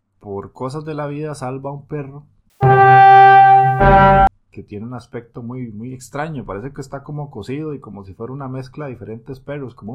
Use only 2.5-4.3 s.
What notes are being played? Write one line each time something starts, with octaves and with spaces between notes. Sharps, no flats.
C3 G4
F#1 G3